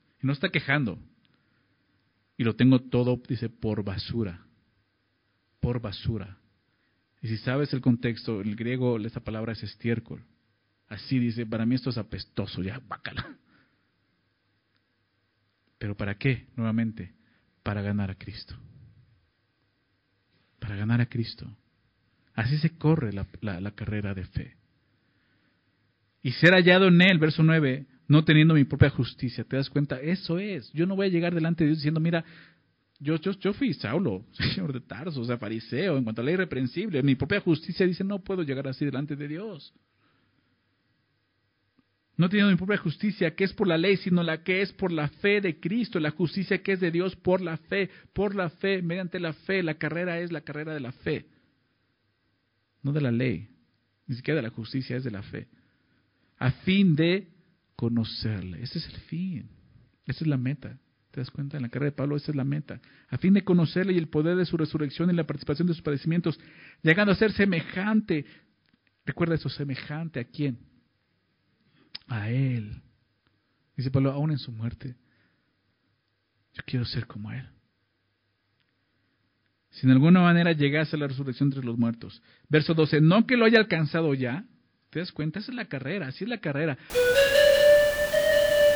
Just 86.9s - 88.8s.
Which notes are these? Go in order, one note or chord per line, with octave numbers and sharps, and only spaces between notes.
B4
C#5
D5
D5
D#5
D5
D5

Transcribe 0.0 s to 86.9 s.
Y no está quejando. Y lo tengo todo, dice, por basura. Por basura. Y si sabes el contexto, el griego esa palabra es estiércol. Así dice, para mí esto es apestoso, ya, bácala. ¿Pero para qué? Nuevamente, para ganar a Cristo. Para ganar a Cristo. Así se corre la carrera de fe y ser hallado en él, verso 9, no teniendo mi propia justicia. ¿Te das cuenta? Eso es. Yo no voy a llegar delante de Dios diciendo, mira, yo, yo, yo fui Saulo, señor de Tarso, o sea, fariseo, en cuanto a la irreprensible. Mi propia justicia dice, no puedo llegar así delante de Dios. No teniendo mi propia justicia, que es por la ley, sino la que es por la fe de Cristo, la justicia que es de Dios por la fe, por la fe, mediante la fe. La carrera es la carrera de la fe, no de la ley, ni siquiera de la justicia, es de la fe a fin de conocerle. Ese es el fin, esa es la meta. ¿Te das cuenta? En la carrera de Pablo esa es la meta. A fin de conocerle y el poder de su resurrección y la participación de sus padecimientos, llegando a ser semejante. Recuerda eso, semejante a quién? A Él. Dice Pablo, aún en su muerte, yo quiero ser como Él. Si en alguna manera llegase a la resurrección entre los muertos. Verso 12, no que lo haya alcanzado ya, ¿Te das cuenta? Esa es la carrera, así es la carrera.